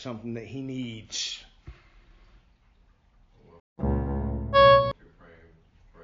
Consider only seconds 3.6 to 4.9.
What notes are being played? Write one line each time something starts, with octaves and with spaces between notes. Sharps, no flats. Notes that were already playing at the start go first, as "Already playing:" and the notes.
C#2 A#2
A2
B1 C#5